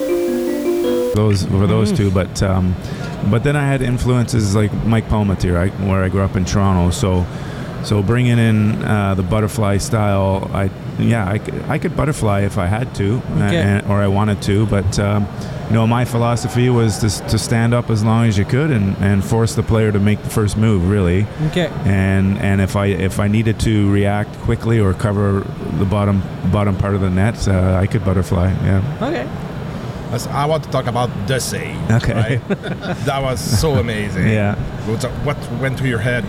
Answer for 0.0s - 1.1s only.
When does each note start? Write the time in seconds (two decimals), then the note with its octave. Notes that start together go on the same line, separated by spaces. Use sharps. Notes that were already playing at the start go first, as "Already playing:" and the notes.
Already playing: D4 C5
0.09 F4
0.28 B3
0.47 D4
0.65 F4
0.84 B3 B4